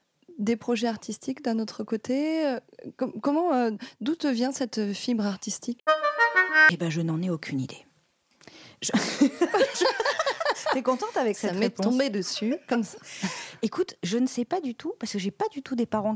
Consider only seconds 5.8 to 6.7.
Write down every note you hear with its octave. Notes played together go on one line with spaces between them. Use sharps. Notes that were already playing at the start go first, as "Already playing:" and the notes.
D#5
D5
A#4
F#4
D#4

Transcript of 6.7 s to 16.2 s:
Eh ben, je n'en ai aucune idée. Je... T'es contente avec ça cette réponse? Ça m'est tombé dessus, comme ça. Écoute, je ne sais pas du tout, parce que j'ai pas du tout des parents